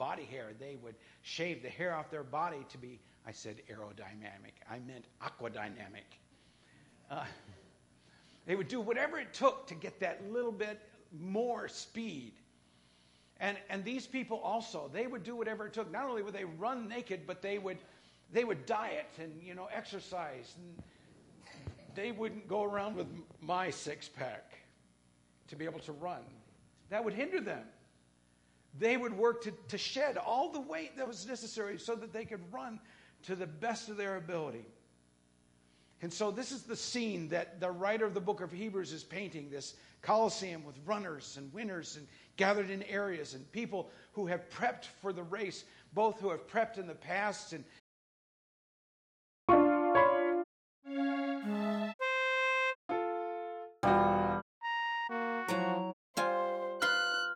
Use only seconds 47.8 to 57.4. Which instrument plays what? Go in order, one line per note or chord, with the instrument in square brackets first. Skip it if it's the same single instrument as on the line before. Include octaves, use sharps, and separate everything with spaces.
[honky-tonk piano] D4 F4 [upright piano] C#6
[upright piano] C#5 B5 C6
[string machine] C#4 C#5 F5
[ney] G#3 [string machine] E5 A5
[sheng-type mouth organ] C5
[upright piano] F4 A4
[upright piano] E1 F4 F#4 [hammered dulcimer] G3
[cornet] A#5
[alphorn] A#3 [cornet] F#4
[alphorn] F3 [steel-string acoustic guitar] F#3 E4 A#5
[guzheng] G3 F4 G#5 [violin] C5
[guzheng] F4 B4 C6 [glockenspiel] F6 [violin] F#6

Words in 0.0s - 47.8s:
body hair, they would shave the hair off their body to be, I said aerodynamic, I meant aquadynamic. Uh, they would do whatever it took to get that little bit more speed. And, and these people also, they would do whatever it took. Not only would they run naked, but they would, they would diet and, you know, exercise. And they wouldn't go around with my six pack to be able to run. That would hinder them. They would work to, to shed all the weight that was necessary so that they could run to the best of their ability. And so, this is the scene that the writer of the book of Hebrews is painting this Colosseum with runners and winners and gathered in areas and people who have prepped for the race, both who have prepped in the past and,